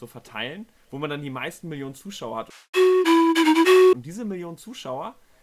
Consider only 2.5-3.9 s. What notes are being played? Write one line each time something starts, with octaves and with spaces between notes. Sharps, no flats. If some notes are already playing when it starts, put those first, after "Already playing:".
F#4
E4
E4
D#4
E4
F#4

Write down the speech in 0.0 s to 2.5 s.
so verteilen, wo man dann die meisten Millionen Zuschauer hat.